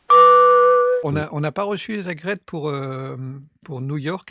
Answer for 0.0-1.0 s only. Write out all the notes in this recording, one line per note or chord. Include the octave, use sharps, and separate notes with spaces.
B4 D6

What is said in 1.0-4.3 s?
cool. n'a on n'a pas reçu les agrètes pour, euh, pour New York